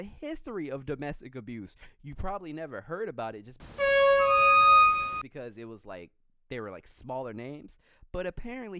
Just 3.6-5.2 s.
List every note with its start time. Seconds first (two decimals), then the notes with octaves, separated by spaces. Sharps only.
3.80 C#5
4.20 D#6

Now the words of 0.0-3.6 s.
a history of domestic abuse. You probably never heard about it just